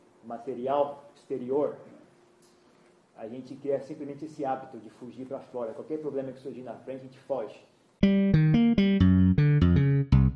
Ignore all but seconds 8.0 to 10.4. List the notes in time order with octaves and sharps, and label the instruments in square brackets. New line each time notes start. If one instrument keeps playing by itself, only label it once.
[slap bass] G3
D#3
A#3
G3
F#2
D3
F2
C#3
C2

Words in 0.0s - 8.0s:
material exterior, a gente cria simplesmente esse hábito de fugir para fora. Qualquer problema que surgir na frente, a gente foge.